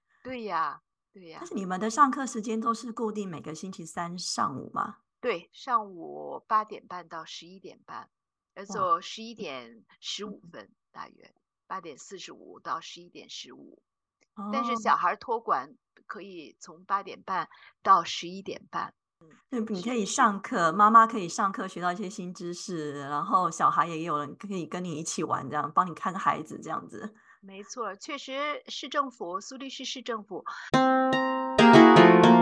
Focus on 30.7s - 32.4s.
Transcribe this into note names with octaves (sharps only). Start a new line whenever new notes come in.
C4
A#5
A#3 G4 G#4 A#5
A#3 E4 F#4 G#4
F3 A3 F#4
A#3